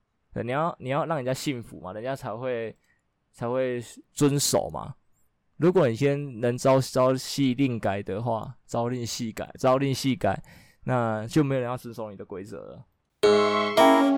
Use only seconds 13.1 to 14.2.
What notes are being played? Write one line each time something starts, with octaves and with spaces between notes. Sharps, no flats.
G#2 G#4 E5 C6 C#6 E6
A#3 C#4 E4 A#4 E5 G5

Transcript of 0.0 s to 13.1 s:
对，你要你要让人家信服嘛，人家才会才会遵守嘛。如果你先能朝朝夕令改的话，朝令夕改，朝令夕改，那就没有人要遵守你的规则了。